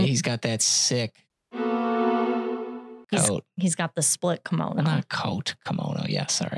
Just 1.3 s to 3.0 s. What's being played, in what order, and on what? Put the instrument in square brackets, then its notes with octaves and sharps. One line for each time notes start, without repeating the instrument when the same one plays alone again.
[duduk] A#3 [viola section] B3 F#4 A4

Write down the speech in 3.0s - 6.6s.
He's- coat. he's got the split kimono. Not coat, kimono. Yeah, sorry,